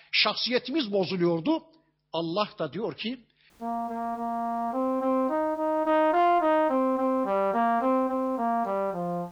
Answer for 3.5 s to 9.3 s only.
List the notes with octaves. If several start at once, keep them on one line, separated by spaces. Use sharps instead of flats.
A#3
A#3
A#3
C4
C4
D#4
D#4
D#4
F4
D#4
C4
C4
G3
A#3
C4
C4
A#3
G3
F3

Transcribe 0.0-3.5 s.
Şahsiyetimiz bozuluyordu. Allah da diyor ki